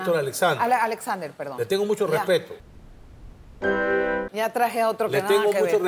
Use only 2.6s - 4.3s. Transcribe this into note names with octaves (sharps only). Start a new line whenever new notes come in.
G3 C4 E4 B4 G6